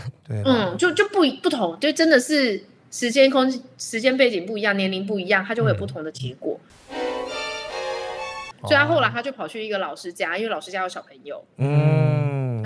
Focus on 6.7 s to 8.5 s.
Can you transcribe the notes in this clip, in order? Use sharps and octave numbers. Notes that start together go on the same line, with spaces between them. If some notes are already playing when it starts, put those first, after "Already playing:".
C4 C#4 D#4 F#4 A4 B4
A4 D5 D#5 D6 F6
F#4 A#4 C5 D5 D#5 G#5
A5 C#6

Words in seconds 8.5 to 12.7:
嗯、所以他后来他就跑去一个老师家，因为老师家有小朋友，嗯。